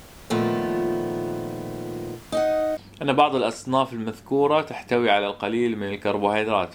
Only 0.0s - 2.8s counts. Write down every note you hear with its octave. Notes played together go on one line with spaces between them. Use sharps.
A#2 D#3 F3 A3 B3
D#4 D#5 F#5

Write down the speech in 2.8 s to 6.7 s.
أن بعض الأصناف المذكورة تحتوي على القليل من الكربوهيدرات